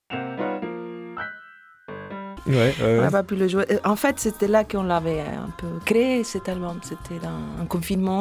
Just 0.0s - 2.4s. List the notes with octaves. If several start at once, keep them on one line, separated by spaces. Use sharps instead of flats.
C3 A#3 C4 F#5 E7 F7
G3 B3 D#4 F4 C#5 F#5
F3 A#3
E6 F#6 G6 B6
G1
G3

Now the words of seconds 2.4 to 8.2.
Ouais, On n'a pas pu le jouer. Euh, En fait, c'était là qu'on l'avait un peu créé, cet album. C'était dans un confinement.